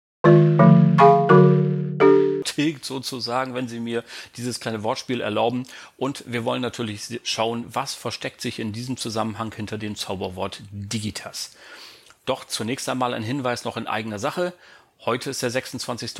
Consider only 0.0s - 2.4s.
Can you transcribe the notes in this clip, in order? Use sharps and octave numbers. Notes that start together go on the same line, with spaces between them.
D#3 G#3 F4 D5
D3 F3 A3
G#4 F5 G#5 B5 C#6
D3 F#3 F#4 A#4
D4 G4 A4